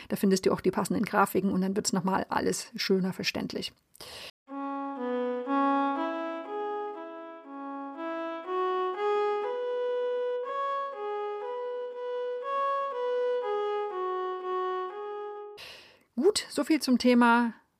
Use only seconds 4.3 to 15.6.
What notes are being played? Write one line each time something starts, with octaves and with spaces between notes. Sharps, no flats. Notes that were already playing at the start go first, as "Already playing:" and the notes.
C#4
B3
C#4
E4
G#4
E4
C#4
E4
F#4
G#4
B4
C#5
G#4
B4
B4
C#5
B4
G#4
F#4
F#4
G#4